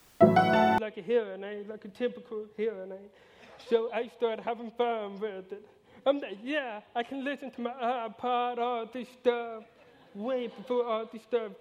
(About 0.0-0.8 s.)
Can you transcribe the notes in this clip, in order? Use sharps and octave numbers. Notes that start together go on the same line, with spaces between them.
A1 A2 F#3 E5
F#5
A5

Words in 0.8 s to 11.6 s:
like a hearing aid, like a typical hearing aid. So I started having fun with it. I'm like, yeah, I can listen to my iPod, all this stuff, way before all this stuff